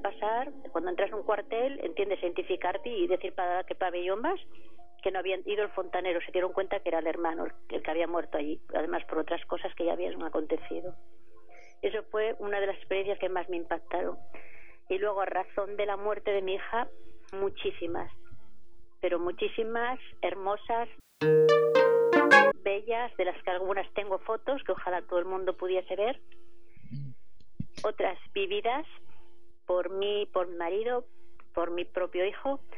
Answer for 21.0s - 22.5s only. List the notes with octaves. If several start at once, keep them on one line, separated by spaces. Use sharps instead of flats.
D#3
D5
D#4 A#4 C5
D4 F4
G#3 C5 C#5 G#5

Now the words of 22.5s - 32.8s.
bellas, de las que algunas tengo fotos que ojalá todo el mundo pudiese ver. Otras vividas por mí, por mi marido, por mi propio hijo.